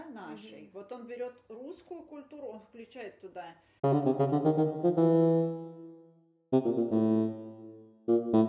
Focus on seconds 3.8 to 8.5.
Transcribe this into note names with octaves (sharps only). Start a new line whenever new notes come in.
C#3
D3
C3
C#3
D3
D#3
D#3
F3
E3
C3
A#2
A#2
A2
A#2
A2